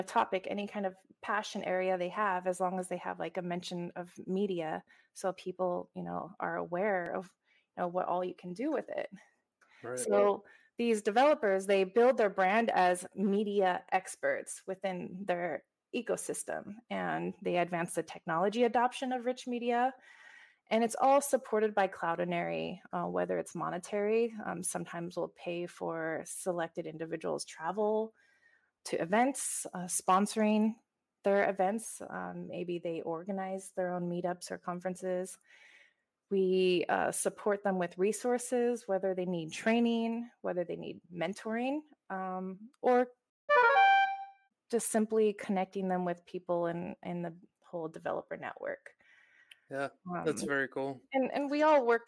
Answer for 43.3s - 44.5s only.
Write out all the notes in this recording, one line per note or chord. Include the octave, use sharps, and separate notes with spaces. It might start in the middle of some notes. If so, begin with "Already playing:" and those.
D5
B4
A#4
C#5
G5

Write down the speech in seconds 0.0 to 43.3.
of topic, any kind of passion area they have, as long as they have like a mention of media, so people, you know, are aware of you know what all you can do with it. Right. So these developers, they build their brand as media experts within their ecosystem, and they advance the technology adoption of rich media and it's all supported by Cloudinary, uh, whether it's monetary. Um, sometimes we'll pay for selected individuals' travel to events, uh, sponsoring their events. Um, maybe they organize their own meetups or conferences. We uh, support them with resources, whether they need training, whether they need mentoring, um, or